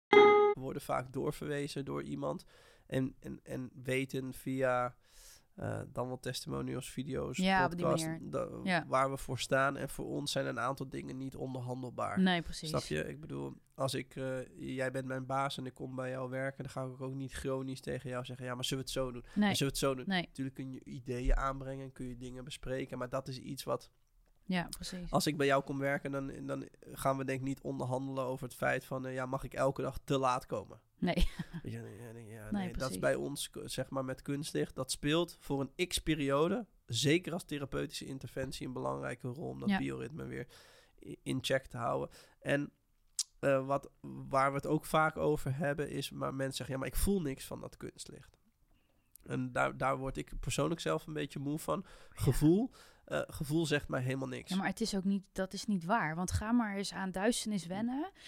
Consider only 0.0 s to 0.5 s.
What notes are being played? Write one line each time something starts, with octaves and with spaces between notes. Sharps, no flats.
G#4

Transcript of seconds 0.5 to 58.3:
Worden vaak doorverwezen door iemand. En, en, en weten via eh, dan wel testimonials, video's, Ja, Ja. waar we voor staan. En voor ons zijn een aantal dingen niet onderhandelbaar. Nee, precies. Snap je? Ik bedoel, als ik... eh, jij bent mijn baas en ik kom bij jou werken... dan ga ik ook niet chronisch tegen jou zeggen... ja, maar zullen we het zo doen? Nee, Zullen we het zo doen? nee, Natuurlijk kun je ideeën aanbrengen en kun je dingen bespreken... maar dat is iets wat ja, precies. als ik bij jou kom werken, dan, dan gaan we denk ik niet onderhandelen over het feit van... eh, ja, mag ik elke dag te laat komen? Nee, ja, ja, Nee, nee, dat is bij ons, zeg maar, met kunstlicht. Dat speelt voor een x-periode, zeker als therapeutische interventie... een belangrijke rol om dat bioritme weer in check te houden. En eh, wat, waar we het ook vaak over hebben is... maar mensen zeggen, ja, maar ik voel niks van dat kunstlicht. En daar, daar word ik persoonlijk zelf een beetje moe van. Gevoel, eh, gevoel zegt mij helemaal niks. ja, maar het is ook niet, dat is niet waar. Want ga maar eens aan duisternis wennen